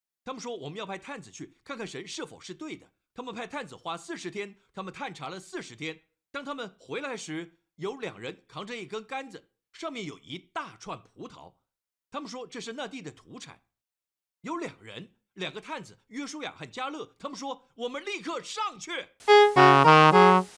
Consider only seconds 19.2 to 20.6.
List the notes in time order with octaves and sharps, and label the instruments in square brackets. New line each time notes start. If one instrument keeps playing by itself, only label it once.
[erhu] G#4
[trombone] C#3 [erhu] F#4
[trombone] D#3 [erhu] A#4
[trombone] F#3 [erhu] G#4